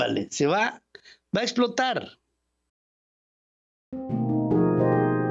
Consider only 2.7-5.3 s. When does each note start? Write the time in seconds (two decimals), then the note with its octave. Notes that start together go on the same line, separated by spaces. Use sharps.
3.93 C4
4.09 B2 D#3 A3 A#3
4.29 D#4
4.51 D#3 F3 D#4 F#4 G#4 A#4
4.77 B2 D#3 G4 C5 D#5
4.92 G#4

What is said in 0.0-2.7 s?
Vale, se va, va a explotar.